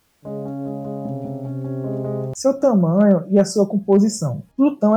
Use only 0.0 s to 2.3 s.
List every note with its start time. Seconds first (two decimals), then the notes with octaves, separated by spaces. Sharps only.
0.25 C#3 G#3
0.45 C#4
0.65 G#3
0.85 G#3
1.05 C3
1.25 C3
1.44 C3 C#4
1.64 C#4
1.84 G#3
2.04 G#3